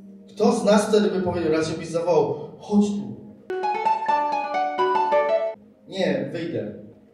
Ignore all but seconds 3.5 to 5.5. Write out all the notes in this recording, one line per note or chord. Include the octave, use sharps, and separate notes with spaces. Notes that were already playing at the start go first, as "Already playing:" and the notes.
Already playing: F#4
G#5
A4
A5
D4 A5
G#5
D4
F#5
F#4 B5
A5
A4 D5
E5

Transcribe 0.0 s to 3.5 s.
Kto z nas wtedy by powiedział, raczej byś zawołał, chodź tu.